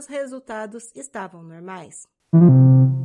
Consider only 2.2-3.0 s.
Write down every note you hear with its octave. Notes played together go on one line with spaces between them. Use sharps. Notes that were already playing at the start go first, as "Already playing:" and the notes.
E3
F3
C3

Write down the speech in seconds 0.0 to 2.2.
resultados estavam normais.